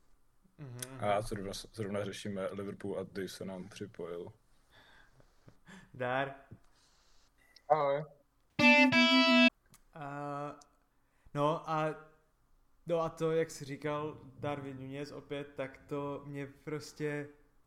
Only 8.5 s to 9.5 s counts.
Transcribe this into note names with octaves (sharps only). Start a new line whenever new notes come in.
B3 D4
C4
B3 E4
C4
C4
B3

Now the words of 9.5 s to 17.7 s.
Uh, no a No a to, jak jsi říkal, Darwin Nunez opět, tak to mě prostě